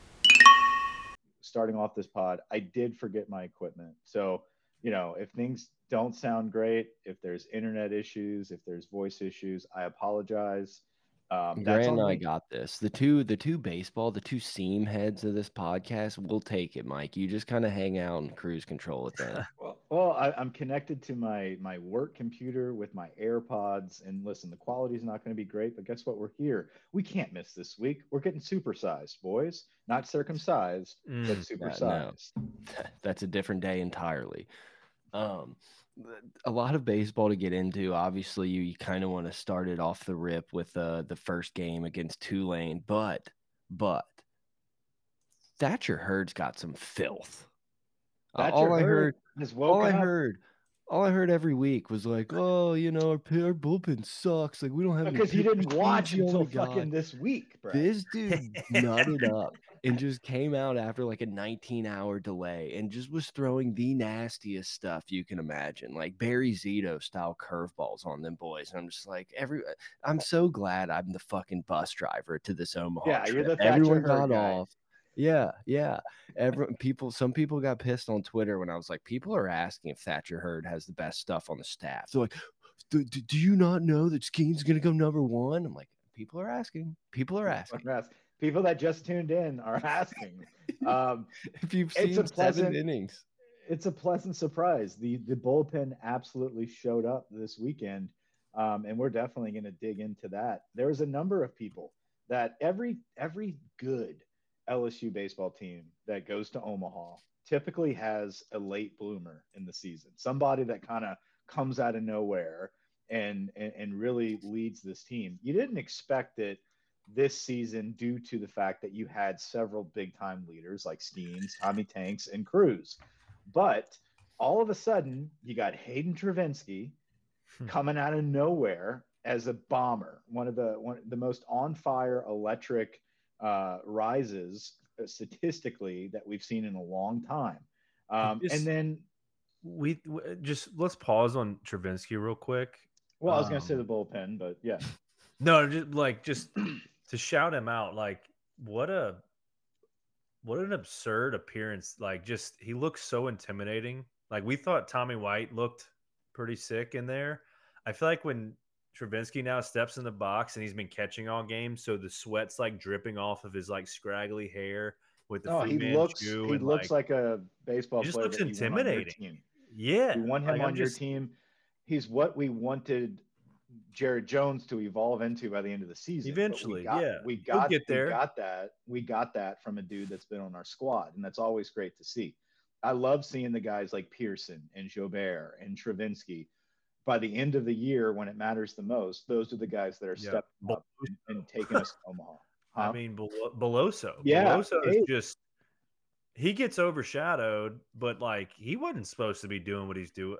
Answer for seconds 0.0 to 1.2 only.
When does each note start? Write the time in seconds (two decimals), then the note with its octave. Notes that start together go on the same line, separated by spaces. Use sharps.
0.24 F#7
0.30 D#7
0.35 E7
0.40 A#6
0.46 C#6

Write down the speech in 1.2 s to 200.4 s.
starting off this pod, I did forget my equipment. So, you know, if things don't sound great, if there's internet issues, if there's voice issues, I apologize. Um, Grant and I got this. The two, the two baseball, the two seam heads of this podcast, we'll take it, Mike. You just kind of hang out and cruise control it then. well, well I, am connected to my my work computer with my AirPods, and listen, the quality is not going to be great, but guess what? We're here. We can't miss this week. We're getting supersized, boys. Not circumcised, mm, but supersized. no. That's a different day entirely. Um, a lot of baseball to get into. Obviously, you, you kind of want to start it off the rip with uh, the first game against Tulane, but but Thatcher Hurd's got some filth. Uh, all I heard, is all I heard all I heard every week was like, "Oh, you know, our, our bullpen sucks. Like we don't have because you didn't watch until fucking this week, bro. This dude nutted up and just came out after like a 19 hour delay and just was throwing the nastiest stuff you can imagine, like Barry Zito style curveballs on them boys. And I'm just like, every I'm so glad I'm the fucking bus driver to this Omaha. Yeah, trip. you're the Thatcher everyone got guy. off. Yeah, yeah. Every people, some people got pissed on Twitter when I was like, people are asking if Thatcher Hurd has the best stuff on the staff. They're like, do, do you not know that Skeen's going to go number one? I'm like, people are asking. People are asking. People that just tuned in are asking. Um, if you've seen it's a pleasant, innings, it's a pleasant surprise. The the bullpen absolutely showed up this weekend, um, and we're definitely going to dig into that. There's a number of people that every every good LSU baseball team that goes to Omaha typically has a late bloomer in the season, somebody that kind of comes out of nowhere and, and, and really leads this team. You didn't expect it this season due to the fact that you had several big time leaders like Skenes, Tommy Tanks, and Crews. But all of a sudden, you got Hayden Travinski hmm. coming out of nowhere as a bomber, one of the one the most on fire electric uh, rises statistically that we've seen in a long time. Um, just, and then we, we, just let's pause on Travinski real quick. Well, I was um, going to say the bullpen, but yeah. No, just like just to shout him out, like what a what an absurd appearance! Like just he looks so intimidating. Like we thought Tommy White looked pretty sick in there. I feel like when Travinski now steps in the box and he's been catching all game, so the sweat's like dripping off of his like scraggly hair with the oh, he looks he looks like, like, a baseball. He just looks intimidating. Yeah, you want him like, on I'm your just... team. He's what we wanted Jared Jones to evolve into by the end of the season. Eventually, we got, yeah, we got get there. We got that. We got that from a dude that's been on our squad, and that's always great to see. I love seeing the guys like Pearson and Jobert and Travinski. By the end of the year, when it matters the most, those are the guys that are Yeah. stepping up and, and taking us to Omaha. I mean, Bel- Beloso. Yeah, Beloso is just he gets overshadowed, but like he wasn't supposed to be doing what he's doing.